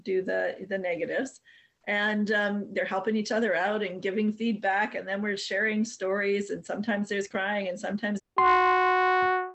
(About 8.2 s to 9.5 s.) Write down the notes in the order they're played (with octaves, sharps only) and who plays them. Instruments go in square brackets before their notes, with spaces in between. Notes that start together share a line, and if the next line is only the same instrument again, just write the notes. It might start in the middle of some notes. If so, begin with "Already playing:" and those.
[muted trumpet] F#4 [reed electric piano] C6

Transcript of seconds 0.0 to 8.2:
do the the negatives and um, they're helping each other out and giving feedback and then we're sharing stories and sometimes there's crying and sometimes